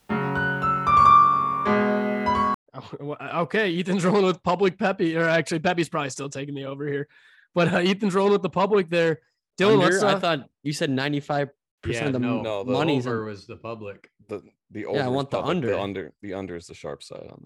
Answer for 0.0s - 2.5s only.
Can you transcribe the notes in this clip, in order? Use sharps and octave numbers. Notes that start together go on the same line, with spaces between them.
C#3 F#3
F#6
E6
D6
C#6
D6
B2 G#3
B5
C#6